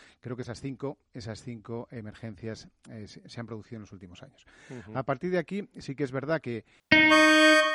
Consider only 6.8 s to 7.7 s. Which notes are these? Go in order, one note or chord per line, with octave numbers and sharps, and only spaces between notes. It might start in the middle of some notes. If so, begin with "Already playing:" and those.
D#4
D#5 C#6 G6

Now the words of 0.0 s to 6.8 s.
Creo que esas cinco, esas cinco emergencias se han producido en los últimos años. A partir de aquí, sí que es verdad que que